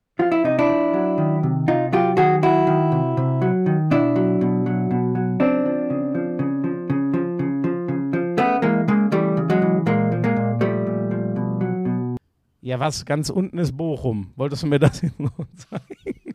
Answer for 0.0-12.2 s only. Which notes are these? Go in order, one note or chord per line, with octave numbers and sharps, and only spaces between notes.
F3 F4
E4
C3 D#4
D4 E4
F3
F#3
D#3
C3
C3 D#4 F4
F#3 F4 G4
D#3 F#4 G#4
F#3 E4 F#4
D#3
C3
C3
F#3
D#3
B2 D4 E4
F#3
B2
F#3
B2
F#3
C#3 C4 D4
F3
C#3
F3
C#3
F3
C#3
F3
C#3
F3
C#3
F3
C#3 A3 B3
E3 G#3 A#3
C#3 G#3 A#3
E3 G3 A3
C#3
F#3 G#3
E3
A#2 G#3 A#3
F3
G#3 A#3
A#2
F3 G3 A3
A#2
F3
B2
F#3
B2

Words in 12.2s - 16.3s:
ja, was ganz unten ist Bochum. Wolltest du mir das jetzt noch sagen?